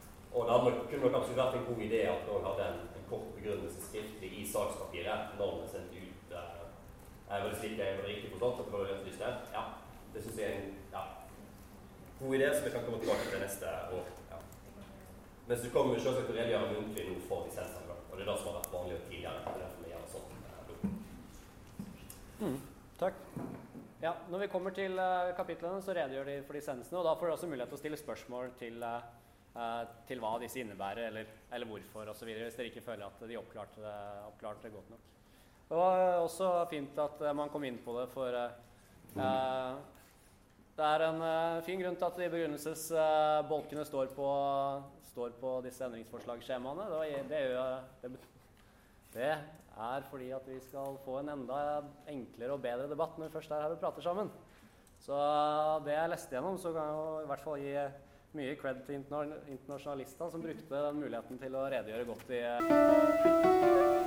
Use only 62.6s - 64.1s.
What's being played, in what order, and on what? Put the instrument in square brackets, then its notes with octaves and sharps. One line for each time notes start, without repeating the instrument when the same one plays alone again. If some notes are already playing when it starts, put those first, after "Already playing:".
Already playing: [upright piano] E4 [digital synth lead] E5
[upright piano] D4
D#4
E4
F#4
[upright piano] F4 [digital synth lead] D5
[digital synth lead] C#5
D5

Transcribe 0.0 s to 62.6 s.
Og da hadde- kunne det kanskje vært en god idé at dere hadde en, en kort begrunnelse skriftlig i sakspapiret når vi sendte ut eh, er det slik jeg var riktig forstått? at det var det der? Ja. Det syns jeg er en ja, god idé som vi kan komme tilbake til neste år. Ja. Mens du kommer selvsagt til å redegjøre muntlig nå for lisensene. Og det er det som har vært vanlig tidligere. Det er derfor vi gjør sånn. Nå. Takk. Ja, Når vi kommer til uh, kapitlene, så redegjør de for dissensene. Og da får dere også mulighet til å stille spørsmål til, eh, til hva disse innebærer, eller, eller hvorfor osv. Hvis dere ikke føler at de oppklarte det, oppklarte det godt nok. Det var også fint at man kom inn på det, for eh, det er en fin grunn til at de begrunnelsesbolkene står, står på disse endringsforslagsskjemaene. Det, det, gjør, det, det er fordi at vi skal få en enda enklere og bedre debatt når vi først er her og prater sammen. Så det jeg leste gjennom, så kan jeg jo i hvert fall gi mye cred til interna- internasjonalistene som brukte den muligheten til å redegjøre godt i,